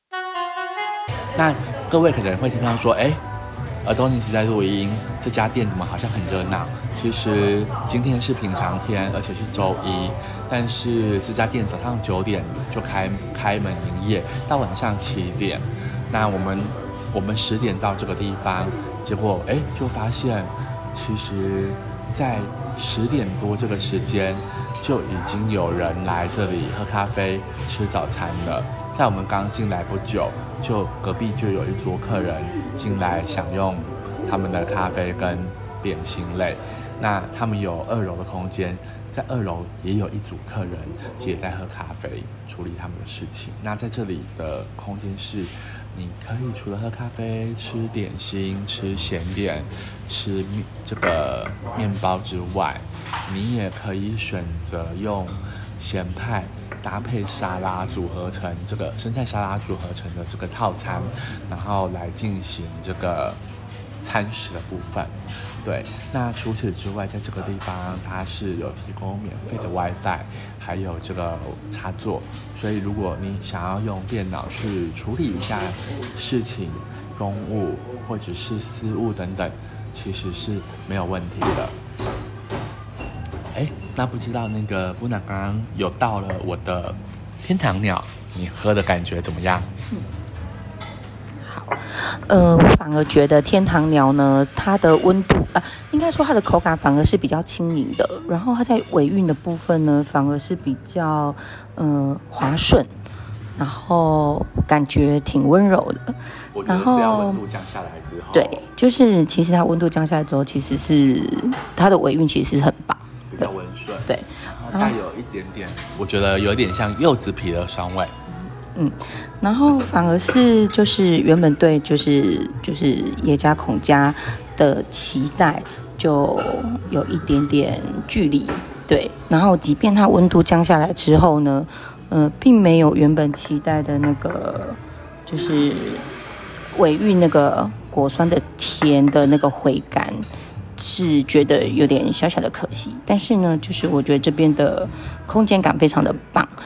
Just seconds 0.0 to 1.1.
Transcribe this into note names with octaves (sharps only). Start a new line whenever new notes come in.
F#4
F4
F#4
G#4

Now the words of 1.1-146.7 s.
那各位可能会听到说，哎，耳东尼斯在录音，这家店怎么好像很热闹？其实今天是平常天，而且是周一，但是这家店早上九点就开开门营业，到晚上七点。那我们我们十点到这个地方，结果哎就发现，其实，在十点多这个时间，就已经有人来这里喝咖啡、吃早餐了。在我们刚进来不久。就隔壁就有一桌客人进来享用他们的咖啡跟点心类，那他们有二楼的空间，在二楼也有一组客人也在喝咖啡，处理他们的事情。那在这里的空间是，你可以除了喝咖啡、吃点心、吃咸点、吃面这个面包之外，你也可以选择用咸派。搭配沙拉组合成这个生菜沙拉组合成的这个套餐，然后来进行这个餐食的部分。对，那除此之外，在这个地方它是有提供免费的 WiFi，还有这个插座，所以如果你想要用电脑去处理一下事情、公务或者是私务等等，其实是没有问题的。哎，那不知道那个布娜刚刚有到了我的天堂鸟，你喝的感觉怎么样？嗯，好，呃，我反而觉得天堂鸟呢，它的温度啊，应该说它的口感反而是比较轻盈的，然后它在尾韵的部分呢，反而是比较嗯滑顺，然后感觉挺温柔的。然后温度降下来之后，对，就是其实它温度降下来之后，其实是它的尾韵其实是很棒。比较温顺，对，然后带有一点点，我觉得有点像柚子皮的酸味，嗯，然后反而是就是原本对就是就是叶家孔家的期待就有一点点距离，对，然后即便它温度降下来之后呢，呃，并没有原本期待的那个就是尾韵那个果酸的甜的那个回甘。是觉得有点小小的可惜，但是呢，就是我觉得这边的空间感非常的棒，